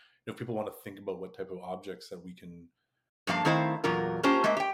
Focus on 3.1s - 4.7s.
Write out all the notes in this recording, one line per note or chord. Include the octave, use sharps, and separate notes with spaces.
G2 F3 A#3 F5 A5
D#3 A3 C4 E4 C5 F5
E2 A#2 F#3 F4 A#4
A#3 C#4 F4 G4 C5 A5
G#3 A#3 C5 E5
G4 G5